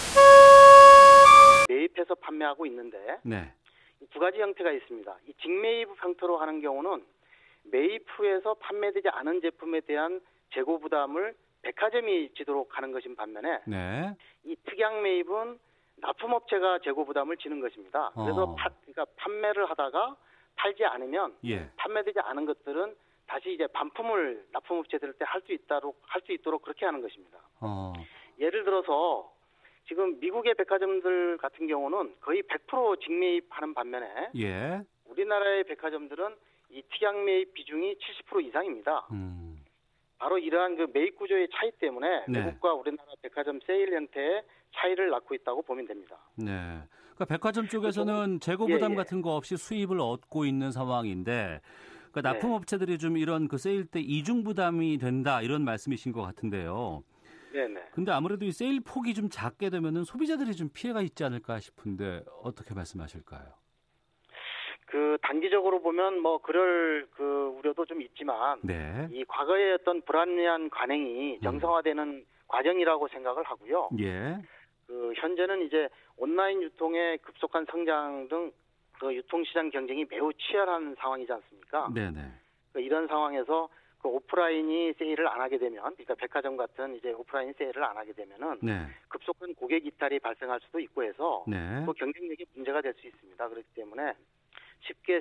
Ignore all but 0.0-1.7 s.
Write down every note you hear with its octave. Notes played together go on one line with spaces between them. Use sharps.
C#5
D6